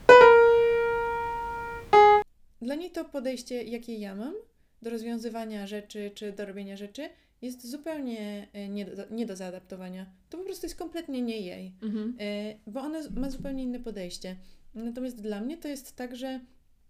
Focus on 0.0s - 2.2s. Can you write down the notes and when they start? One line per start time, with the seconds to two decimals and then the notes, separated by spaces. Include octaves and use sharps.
0.09 B4
0.21 A#4
1.93 G#4